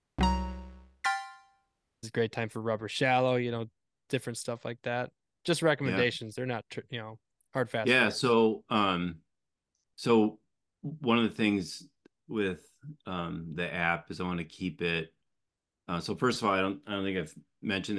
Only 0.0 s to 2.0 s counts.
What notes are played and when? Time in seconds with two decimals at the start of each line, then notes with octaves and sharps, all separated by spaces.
0.19 C2 F#3 A#5
1.04 G5 C6 F6 A6 B6